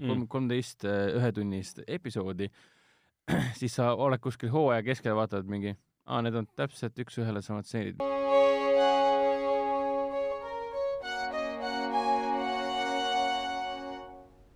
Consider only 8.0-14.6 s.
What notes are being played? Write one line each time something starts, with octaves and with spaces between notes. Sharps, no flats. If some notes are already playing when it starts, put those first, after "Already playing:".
Already playing: C#4 G#4
C#5
F#5
C#5
C#5
C#5
A#4
C#5
A#3 C#4 F#4 F#5
D#5
F#5
G#5
F#5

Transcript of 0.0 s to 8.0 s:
mm., kolm, kolmteist äh, ühetunnist episoodi, siis sa oled kuskil hooaja keskel, vaatad mingi aa, need on täpselt üks-ühele samad stseenid,